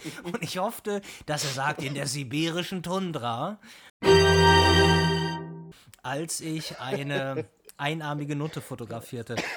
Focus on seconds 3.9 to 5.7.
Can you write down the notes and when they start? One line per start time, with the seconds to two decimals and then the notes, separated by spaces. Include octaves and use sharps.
4.04 F2 E3 G4 A#5 G6